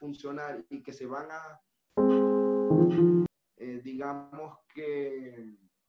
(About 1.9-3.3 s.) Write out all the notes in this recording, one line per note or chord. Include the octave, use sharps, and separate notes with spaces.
G#3 C4
D#3
F3
F3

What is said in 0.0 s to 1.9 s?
funcionar y que se van a,